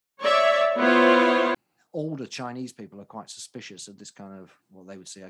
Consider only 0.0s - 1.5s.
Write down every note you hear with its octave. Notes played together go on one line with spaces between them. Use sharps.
C#5 D5 E5
B3 E4 F4 C5 C#5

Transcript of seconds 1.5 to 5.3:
older Chinese people are quite suspicious of this kind of what they would see, I